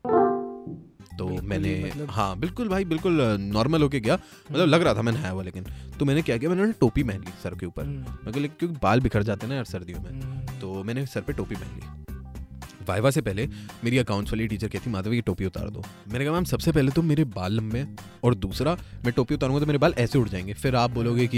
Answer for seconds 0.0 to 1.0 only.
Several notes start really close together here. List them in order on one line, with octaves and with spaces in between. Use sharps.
B3 A4 F4 G4